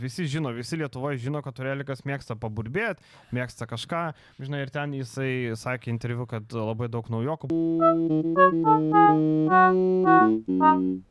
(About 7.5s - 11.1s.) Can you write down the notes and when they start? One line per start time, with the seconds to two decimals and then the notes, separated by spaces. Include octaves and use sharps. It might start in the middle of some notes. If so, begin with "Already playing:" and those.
Already playing: E3
7.81 E5
8.09 D#3
8.23 E3
8.36 F#3 C#5
8.51 E3
8.65 D#3 A4
8.93 E3 G#4
9.08 D#3
9.49 F#3 F#4
10.05 E3 F#4
10.20 A2
10.48 F#2
10.62 D#4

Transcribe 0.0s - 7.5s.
Visi žino, visi Lietuvoje žino, kad Orelikas mėgsta paburbėti, mėgsta kažką. Žinai, ir ten jisai sakė interviu, kad labai daug naujokų